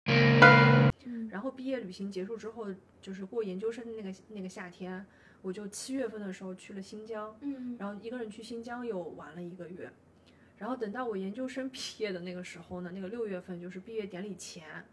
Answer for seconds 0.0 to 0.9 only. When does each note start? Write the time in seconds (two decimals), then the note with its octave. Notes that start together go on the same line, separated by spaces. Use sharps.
0.08 C#2 A#3
0.42 B4 F5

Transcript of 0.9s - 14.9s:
嗯然后毕业旅行结束之后，就是过研究生的那个那个夏天，我就七月份的时候去了新疆，嗯然后一个人去新疆又玩了一个月。然后等到我研究生毕业的那个时候呢，那个六月份就是毕业典礼前，